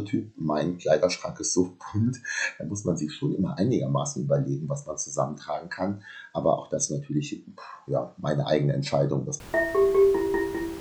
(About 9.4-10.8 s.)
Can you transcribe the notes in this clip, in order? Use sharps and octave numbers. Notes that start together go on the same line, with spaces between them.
E4 E5
G4
G4
E4
E4
E4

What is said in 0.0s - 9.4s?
Typ. Mein Kleiderschrank ist so bunt, da muss man sich schon immer einigermaßen überlegen, was man zusammentragen kann. Aber auch das natürlich, ja, meine eigene Entscheidung, das